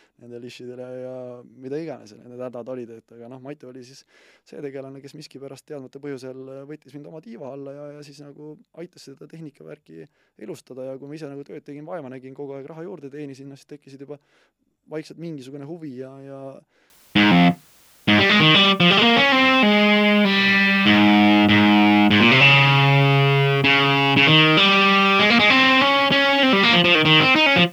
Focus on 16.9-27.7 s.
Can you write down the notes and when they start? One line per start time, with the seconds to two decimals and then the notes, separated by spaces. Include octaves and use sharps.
17.16 G#2
17.31 F2
18.08 G#2
18.19 G3
18.29 G#3
18.40 D#3
18.55 G3
18.80 F3
18.91 G3
18.97 G#3
19.02 A#3
19.17 C#4
19.32 C4
19.63 G#3
20.25 G3
20.86 G#2
21.49 G#2
22.10 G#2
22.20 A#2
22.31 C3
22.40 C#3
23.64 C#3
24.17 C#3
24.27 D#3
24.57 G3
25.19 G#3
25.30 A#3
25.39 G#3
25.50 C4
25.81 C#4
26.12 C#4
26.43 C4
26.53 G3
26.63 A#3
26.73 F3
26.84 F3
26.95 D#3
27.05 D#3
27.20 C4
27.36 D#4
27.46 C#4
27.56 F3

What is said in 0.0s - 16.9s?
nendele ishidele ja mida iganes need hädad olid, et aga noh, Mati oli siis see tegelane, kes miskipärast teadmata põhjusel võttis mind oma tiiva alla ja, ja siis nagu aitas seda tehnikavärki elustada ja kui ma ise nagu tööd tegin, vaeva nägin, kogu aeg raha juurde teenisin, no siis tekkisid juba vaikselt mingisugune huvi ja, ja